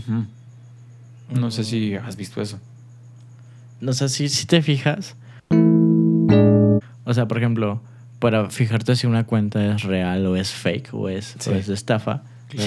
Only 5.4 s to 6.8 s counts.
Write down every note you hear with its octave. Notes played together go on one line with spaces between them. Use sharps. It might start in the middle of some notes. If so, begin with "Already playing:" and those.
E3 A3 E4
A2 G#3 D4 G#4 D5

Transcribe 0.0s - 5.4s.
No sé si has visto eso. O sea, si, si te fijas,